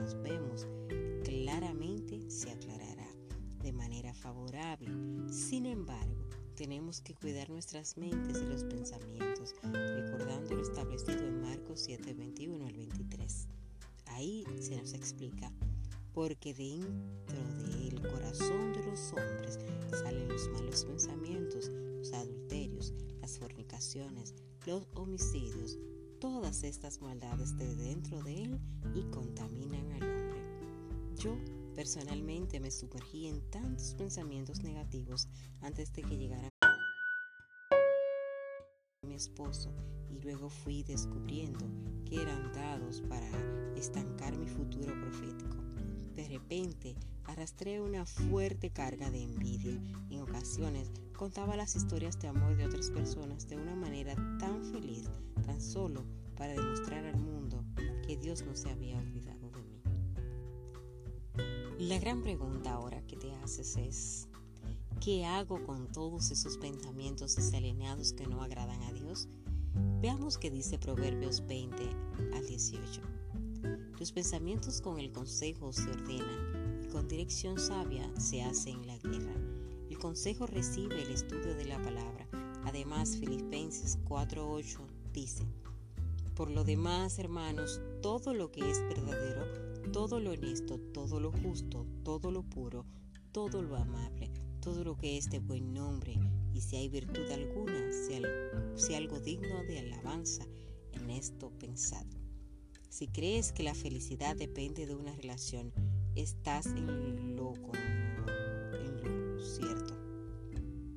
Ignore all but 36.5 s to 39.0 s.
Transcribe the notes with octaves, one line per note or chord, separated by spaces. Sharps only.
F#6
C#5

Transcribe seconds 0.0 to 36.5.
nos vemos claramente se aclarará de manera favorable. Sin embargo, tenemos que cuidar nuestras mentes y los pensamientos, recordando lo establecido en Marcos 7, 21 al 23. Ahí se nos explica, porque dentro del corazón de los hombres salen los malos pensamientos, los adulterios, las fornicaciones, los homicidios, todas estas maldades de dentro de él y contaminan al hombre. Yo Personalmente me sumergí en tantos pensamientos negativos antes de que llegara